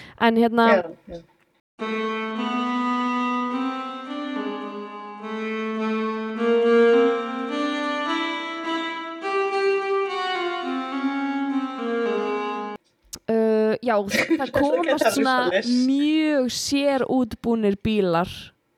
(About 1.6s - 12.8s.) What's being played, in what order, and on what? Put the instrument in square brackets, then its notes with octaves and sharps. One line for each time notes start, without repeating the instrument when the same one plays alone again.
[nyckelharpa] A3
B3
C4
D4
G#3
G#3
A3
A3
A#3
A#3
C4
D4
E4
E4
G4
G4
G4
F#4
F4
C4
C#4
C4
A#3
G#3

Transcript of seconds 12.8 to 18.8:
Uh, já, það komast svona mjög sér útbúnir bílar